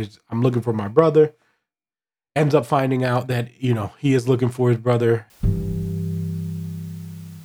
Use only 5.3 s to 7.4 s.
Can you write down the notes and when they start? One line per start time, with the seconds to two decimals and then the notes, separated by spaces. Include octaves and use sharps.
5.43 G2 E3